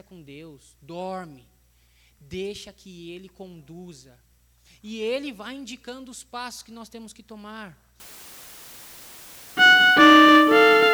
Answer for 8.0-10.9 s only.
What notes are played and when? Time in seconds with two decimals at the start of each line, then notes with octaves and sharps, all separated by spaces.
9.58 F#5
9.98 D#4 D5
10.48 A4 F5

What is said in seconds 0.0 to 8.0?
com Deus. Dorme. Deixa que Ele conduza. E Ele vai indicando os passos que nós temos que tomar.